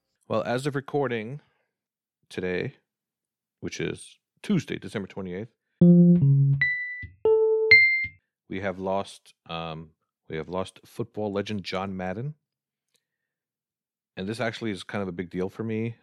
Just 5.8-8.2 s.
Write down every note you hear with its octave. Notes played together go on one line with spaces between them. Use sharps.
F3
C#3
B6
A4
C7